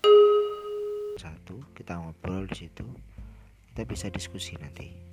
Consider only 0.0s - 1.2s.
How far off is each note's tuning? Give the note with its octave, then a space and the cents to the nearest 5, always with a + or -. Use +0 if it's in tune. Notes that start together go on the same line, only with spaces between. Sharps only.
G#4 +0 D#6 +35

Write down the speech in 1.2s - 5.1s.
kita ngobrol di situ. Kita bisa diskusi nanti.